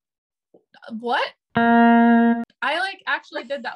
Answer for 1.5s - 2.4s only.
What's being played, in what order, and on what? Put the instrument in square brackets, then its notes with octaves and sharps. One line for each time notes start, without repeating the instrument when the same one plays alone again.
[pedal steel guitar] A#3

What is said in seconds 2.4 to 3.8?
I like actually did that.